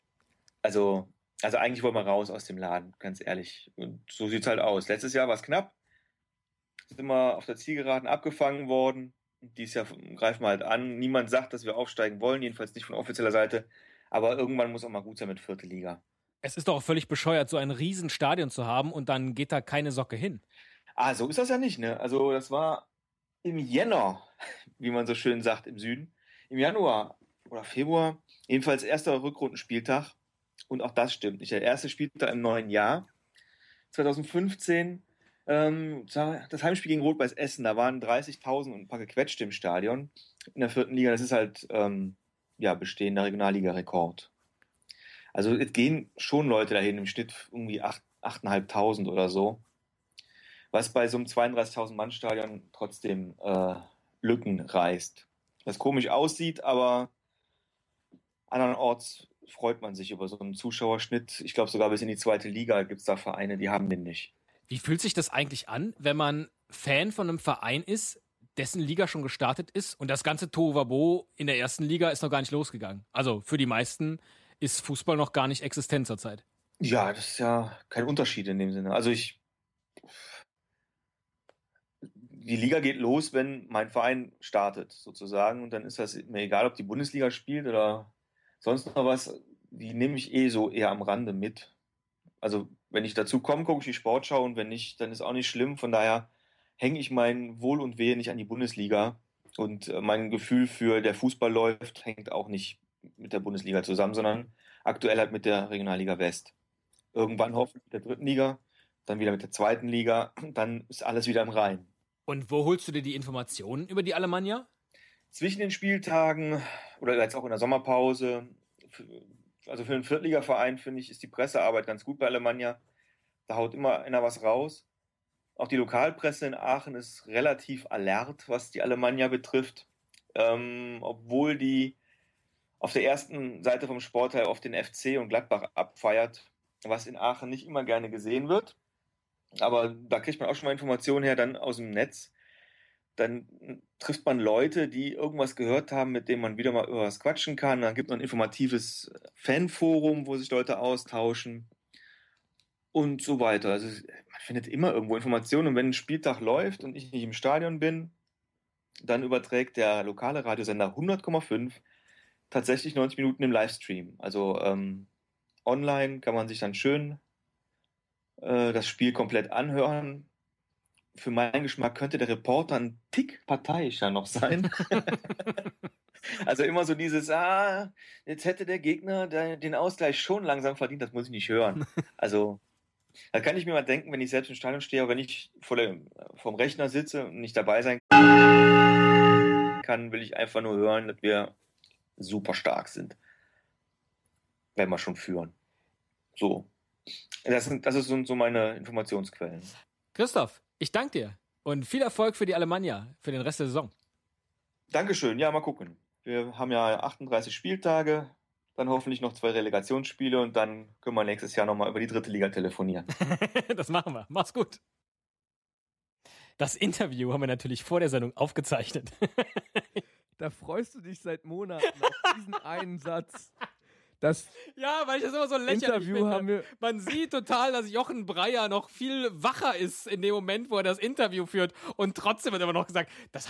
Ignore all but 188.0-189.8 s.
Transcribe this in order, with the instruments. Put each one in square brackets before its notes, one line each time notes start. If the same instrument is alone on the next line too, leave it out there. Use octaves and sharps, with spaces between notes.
[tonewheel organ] A#2 F3 [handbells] D4 [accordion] G#4 [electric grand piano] G#5 F#6 E7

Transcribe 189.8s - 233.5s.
kann, will ich einfach nur hören, dass wir super stark sind wenn wir schon führen. So. Das, sind, das sind so meine Informationsquellen. Christoph, ich danke dir und viel Erfolg für die Alemannia für den Rest der Saison. Dankeschön. Ja, mal gucken. Wir haben ja 38 Spieltage, dann hoffentlich noch zwei Relegationsspiele und dann können wir nächstes Jahr nochmal über die dritte Liga telefonieren. das machen wir. Mach's gut. Das Interview haben wir natürlich vor der Sendung aufgezeichnet. da freust du dich seit Monaten auf diesen einen Satz. Das ja, weil ich das immer so lächerlich Interview finde. haben wir Man sieht total, dass Jochen Breyer noch viel wacher ist in dem Moment, wo er das Interview führt. Und trotzdem wird immer noch gesagt, das